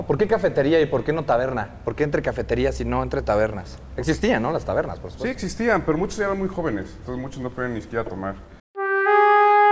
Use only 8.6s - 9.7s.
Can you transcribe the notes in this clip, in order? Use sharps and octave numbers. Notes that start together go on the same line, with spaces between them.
G4
G#4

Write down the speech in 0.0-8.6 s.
¿Por qué cafetería y por qué no taberna? ¿Por qué entre cafeterías y no entre tabernas? Existían, ¿no? Las tabernas, por Sí supuesto. existían, pero muchos eran muy jóvenes, entonces muchos no podían ni siquiera tomar.